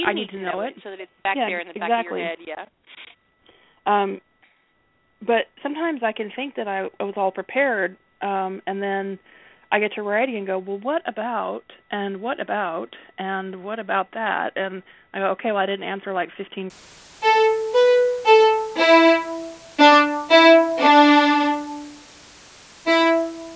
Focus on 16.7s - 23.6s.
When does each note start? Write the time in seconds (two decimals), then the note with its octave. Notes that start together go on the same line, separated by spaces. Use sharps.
17.23 A4
17.74 B4
18.26 A4
18.77 E4
19.79 D4
20.30 E4
20.81 D4
22.87 E4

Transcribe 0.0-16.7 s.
I need need to know it. so that it's back Yeah, there in the exactly. back of your head, yeah. Um, but sometimes I can think that I, I was all prepared, um, and then I get to writing and go, well, what about, and what about, and what about that? And I go, okay, well, I didn't answer like 15